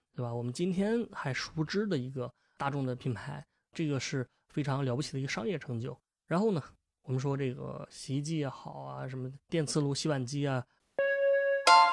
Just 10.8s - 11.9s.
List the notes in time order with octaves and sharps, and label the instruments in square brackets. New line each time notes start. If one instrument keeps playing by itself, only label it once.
[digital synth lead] C#5
[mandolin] F5 [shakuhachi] A5 [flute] C6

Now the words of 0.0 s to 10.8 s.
对吧？我们今天还熟知的一个大众的品牌，这个是非常了不起的一个商业成就。然后呢？我们说这个洗衣机也好啊，什么电磁炉、洗碗机啊，